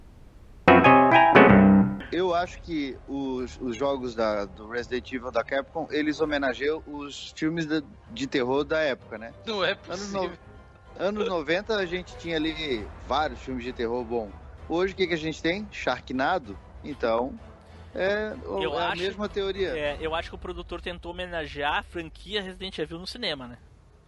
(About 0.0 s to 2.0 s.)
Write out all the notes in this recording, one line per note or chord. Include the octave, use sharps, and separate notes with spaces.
F#2 F3 C4 F#4 B4 E5
C3 C#5 D#5 G#5
E4 G5 G#5 A#5
C3 F#3 G#3 A3 B3 C#4
C2 G2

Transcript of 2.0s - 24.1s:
Eu acho que os, os jogos da, do Resident Evil da Capcom, eles homenageiam os filmes de, de terror da época, né? Não é Anos, possível. no- anos 90 a gente tinha ali vários filmes de terror bom. Hoje o que, que a gente tem? Sharknado. Então, é, o- Eu é a acho- mesma teoria. É, eu acho que o produtor tentou homenagear a franquia Resident Evil no cinema, né?